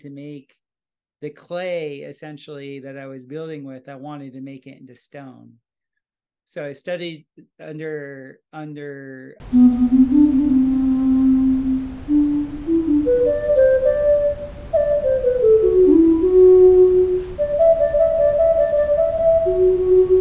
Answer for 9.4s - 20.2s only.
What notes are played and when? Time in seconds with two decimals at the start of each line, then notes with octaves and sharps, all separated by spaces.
9.52 B3
9.72 B3
9.91 C4
10.11 D4
10.31 C4
10.39 D4
10.50 C4
12.08 D4
12.67 E4
12.87 D4
13.06 B4
13.26 D5
13.56 C5
13.84 D5
14.73 E5
14.77 D5
15.04 C5
15.23 B4
15.42 A4
15.62 F#4
15.86 D4
15.92 E4
16.22 F#4
17.39 D5
17.58 E5
17.79 D5
17.99 E5
18.18 D5
18.38 E5
18.58 D5
18.77 D5
18.97 E5
19.17 E5
19.46 F#4
19.76 F#4
19.96 F#4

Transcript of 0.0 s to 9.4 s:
to make the clay essentially that I was building with, I wanted to make it into stone. So I studied under under